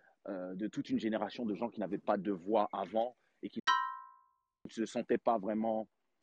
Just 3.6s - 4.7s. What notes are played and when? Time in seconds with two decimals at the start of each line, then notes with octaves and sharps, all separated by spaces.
3.67 B5 C6 E6 G6 A#6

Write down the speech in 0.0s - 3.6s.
euh, de toute une génération de gens qui n'avaient pas de voix avant et qui